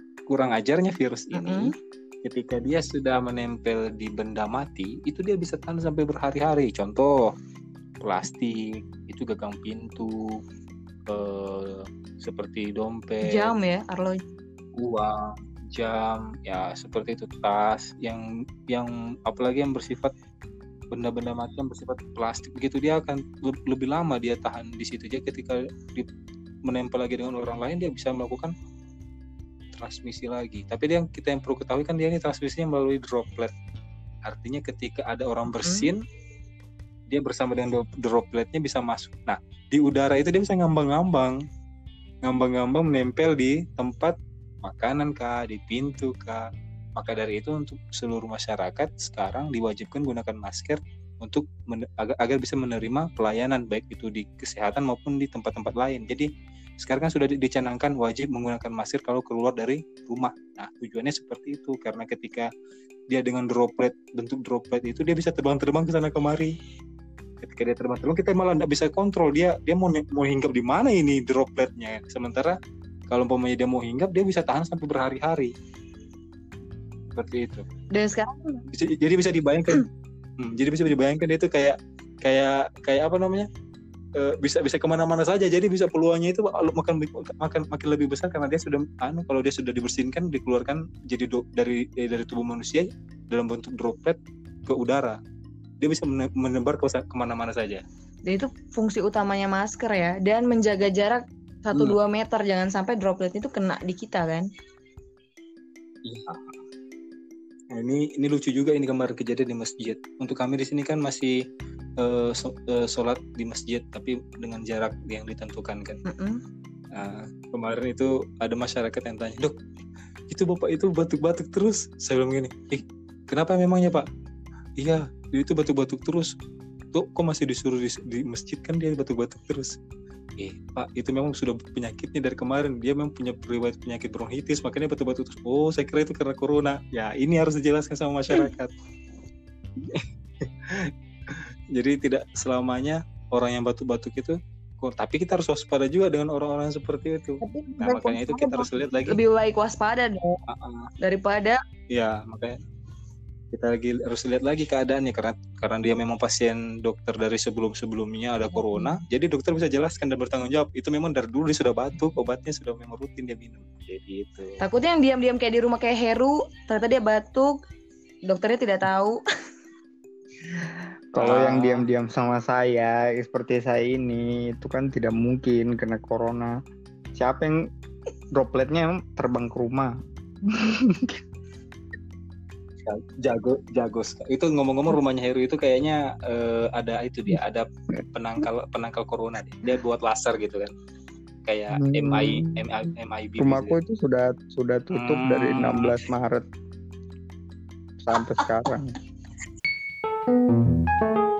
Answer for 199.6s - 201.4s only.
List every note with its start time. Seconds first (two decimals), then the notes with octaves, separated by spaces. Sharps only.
199.65 C#7
200.04 A4
200.27 B3
200.49 A#2
200.66 E2
200.87 G#5
201.01 A3
201.16 G#4